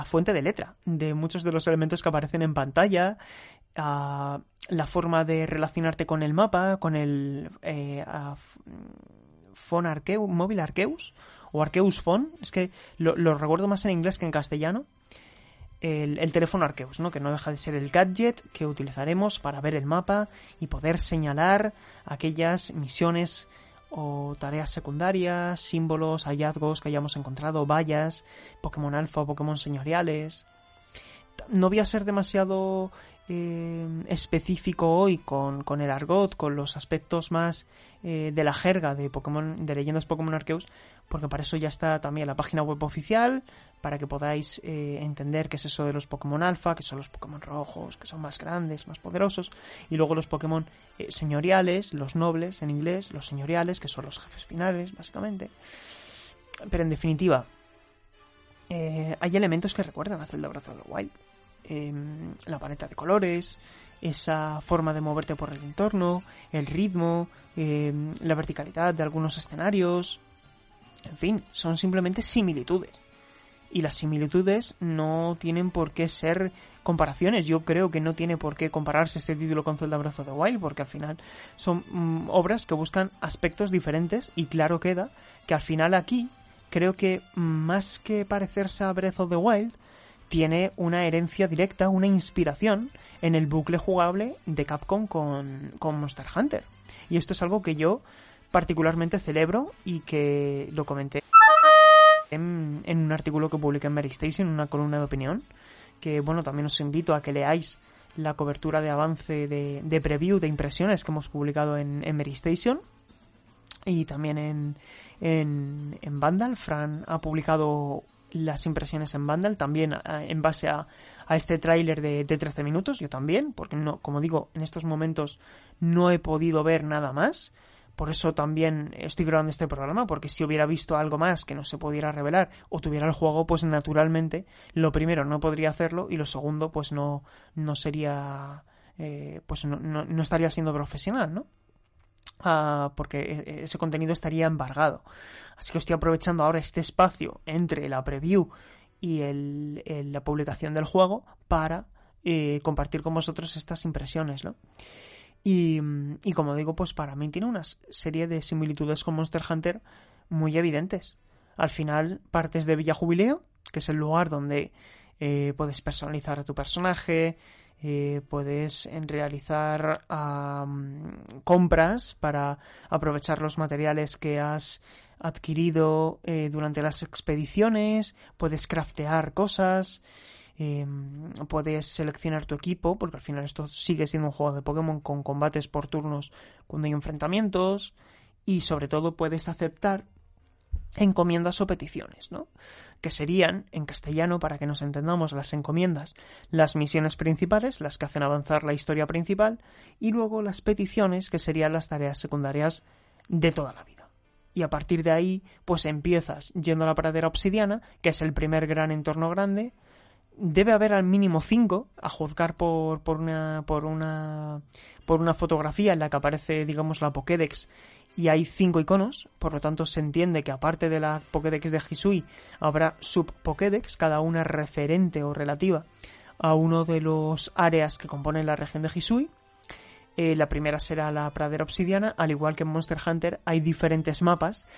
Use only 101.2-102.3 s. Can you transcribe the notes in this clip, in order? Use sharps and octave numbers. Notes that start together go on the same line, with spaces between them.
E6
A5
D#5
E6
D#5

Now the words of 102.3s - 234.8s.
en, un artículo que publiqué en Mary Station, en una columna de opinión, que bueno, también os invito a que leáis la cobertura de avance de, de preview de impresiones que hemos publicado en, en Mary Station y también en, en, en Vandal. Fran ha publicado las impresiones en Vandal, también eh, en base a, a este tráiler de, de, 13 minutos, yo también, porque no, como digo, en estos momentos no he podido ver nada más, por eso también estoy grabando este programa, porque si hubiera visto algo más que no se pudiera revelar o tuviera el juego, pues naturalmente, lo primero no podría hacerlo y lo segundo, pues no, no sería, eh, pues no, no estaría siendo profesional, ¿no? Ah, porque e, e, ese contenido estaría embargado. Así que estoy aprovechando ahora este espacio entre la preview y el, la publicación del juego para eh, compartir con vosotros estas impresiones, ¿no? Y, y, como digo, pues para mí tiene una serie de similitudes con Monster Hunter muy evidentes. Al final partes de Villa Jubileo, que es el lugar donde eh, puedes personalizar a tu personaje, eh, puedes realizar compras para aprovechar los materiales que has adquirido eh, durante las expediciones, puedes craftear cosas, em, puedes seleccionar tu equipo, porque al final esto sigue siendo un juego de Pokémon con combates por turnos cuando hay enfrentamientos, y sobre todo puedes aceptar encomiendas o peticiones, ¿no? Que serían, en castellano, para que nos entendamos, las encomiendas, las misiones principales, las que hacen avanzar la historia principal, y luego las peticiones, que serían las tareas secundarias de toda la vida. Y a partir de ahí, pues empiezas yendo a la pradera obsidiana, que es el primer gran entorno grande. Debe haber al mínimo cinco, a juzgar por, por una, por una, por una fotografía en la que aparece, digamos, la Pokédex y hay cinco iconos, por lo tanto se entiende que aparte de la Pokédex de Hisui habrá sub-Pokédex, cada una referente o relativa a uno de los áreas que componen la región de Hisui. Eh, la primera será la pradera obsidiana, al igual que en Monster Hunter hay diferentes mapas,